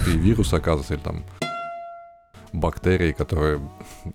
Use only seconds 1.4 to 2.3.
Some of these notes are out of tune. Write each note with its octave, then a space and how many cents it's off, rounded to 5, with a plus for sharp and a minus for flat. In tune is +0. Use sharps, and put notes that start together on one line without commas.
F5 -30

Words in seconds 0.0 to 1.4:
лютые вирусы, оказывается, или там